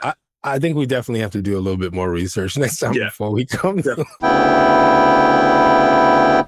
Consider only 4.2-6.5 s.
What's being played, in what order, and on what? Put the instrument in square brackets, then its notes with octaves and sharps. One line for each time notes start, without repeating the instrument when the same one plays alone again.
[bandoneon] D2 C#3 B3 E4 G5